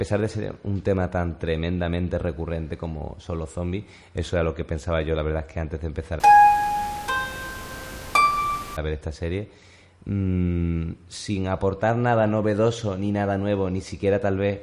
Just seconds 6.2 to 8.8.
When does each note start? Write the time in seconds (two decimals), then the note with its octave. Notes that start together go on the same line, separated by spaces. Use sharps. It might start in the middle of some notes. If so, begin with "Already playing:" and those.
6.24 G#5
7.08 C5
8.15 D6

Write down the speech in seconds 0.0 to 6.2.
pesar de ser un tema tan tremendamente recurrente como son los zombies, eso era lo que pensaba yo, la verdad es que antes de empezar